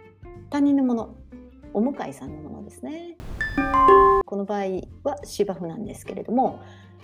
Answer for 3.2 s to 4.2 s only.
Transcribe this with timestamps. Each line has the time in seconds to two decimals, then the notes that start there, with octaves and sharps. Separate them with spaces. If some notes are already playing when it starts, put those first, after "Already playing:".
3.41 A6
3.58 C#4
3.74 C6
3.88 G4